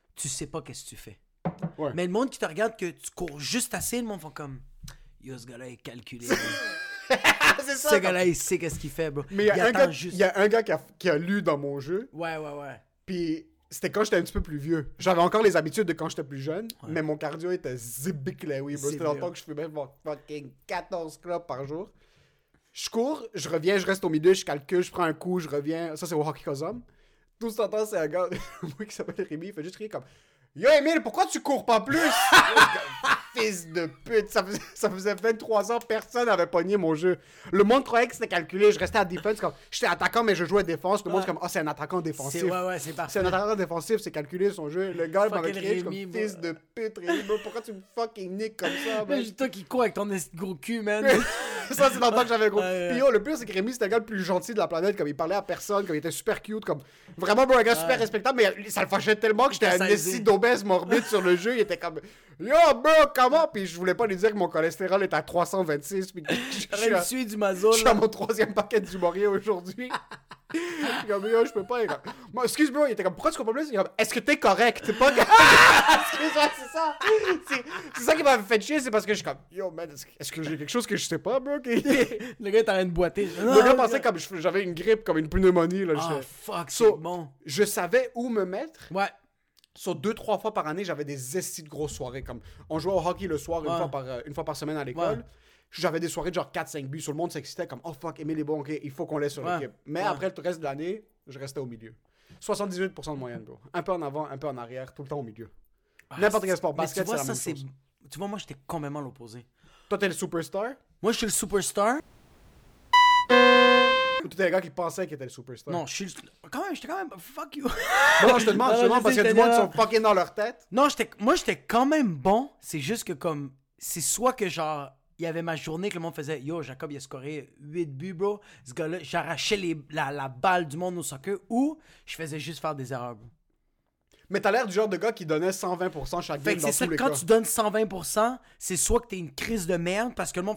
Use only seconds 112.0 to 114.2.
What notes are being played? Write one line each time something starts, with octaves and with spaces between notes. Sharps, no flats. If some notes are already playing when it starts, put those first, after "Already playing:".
B5
B3 C5